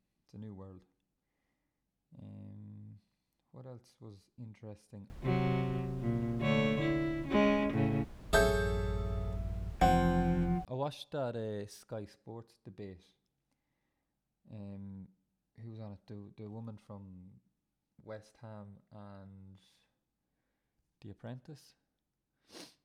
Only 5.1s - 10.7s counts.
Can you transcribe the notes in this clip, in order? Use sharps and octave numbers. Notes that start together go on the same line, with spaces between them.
C3 F#3
A#2
D3 A3 C#5
E4
G#3 C#4
A2 C#3
A1 F#2 G#4 A4 C#5 E5 G6
F1 E3 F3 C4 F#5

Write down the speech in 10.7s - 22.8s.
I watched that uh, Sky Sports debate. Um, who was on it? The the woman from West Ham and The Apprentice.